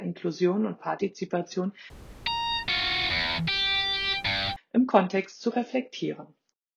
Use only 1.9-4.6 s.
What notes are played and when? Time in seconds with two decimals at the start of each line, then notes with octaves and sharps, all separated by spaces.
2.27 A#5
2.69 F4 F#4
3.10 E2
3.48 G4
4.25 G2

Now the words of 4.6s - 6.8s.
im Kontext zu reflektieren.